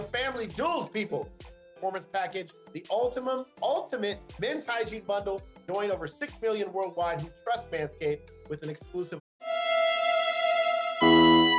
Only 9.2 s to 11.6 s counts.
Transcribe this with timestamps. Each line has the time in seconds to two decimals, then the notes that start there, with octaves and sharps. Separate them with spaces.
9.45 E5 F5
11.02 E2 B5